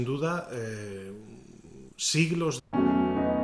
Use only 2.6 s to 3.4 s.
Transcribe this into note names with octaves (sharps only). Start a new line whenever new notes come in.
E2 B2 F#3 A3 C#4
B3 D#4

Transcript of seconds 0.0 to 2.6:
duda, eh, siglos